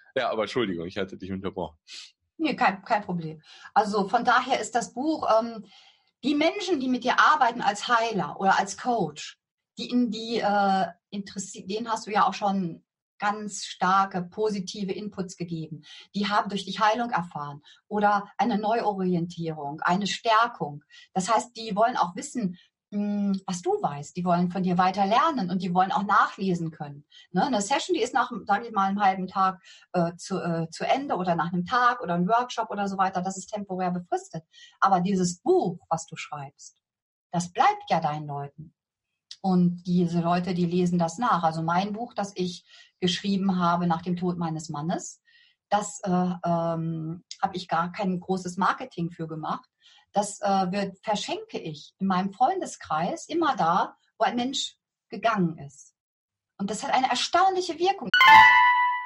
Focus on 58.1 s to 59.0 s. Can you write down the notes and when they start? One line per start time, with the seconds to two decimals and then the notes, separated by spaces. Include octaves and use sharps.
58.14 F#6
58.21 C6
58.27 A5
58.34 B5